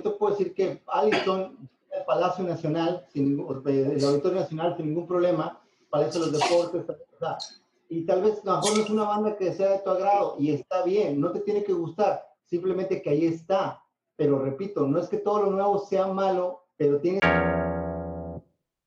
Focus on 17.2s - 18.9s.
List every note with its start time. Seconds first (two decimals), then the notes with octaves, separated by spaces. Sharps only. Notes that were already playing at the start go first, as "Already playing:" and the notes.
17.22 E2 F3 C#4 A#4 C#5